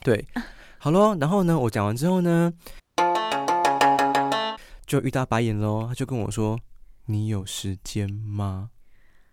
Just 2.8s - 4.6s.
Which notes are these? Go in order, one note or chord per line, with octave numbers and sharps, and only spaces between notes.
F3
A3
C#3
F3
C#3
C#3
C#3
C#3
A3